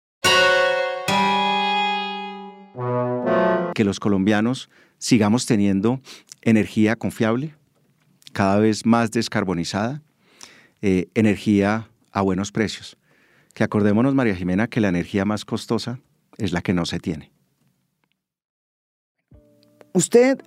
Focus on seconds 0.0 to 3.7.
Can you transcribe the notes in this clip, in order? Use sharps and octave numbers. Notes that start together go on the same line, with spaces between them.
F#4 C5 C#5 A#5 B5
G3 G#4
B2
F3 F#3 A3 B3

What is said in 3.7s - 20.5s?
que los colombianos sigamos teniendo energía confiable, cada vez más descarbonizada, eh, energía a buenos precios. Que acordémonos, María Jimena, que la energía más costosa es la que no se tiene. Usted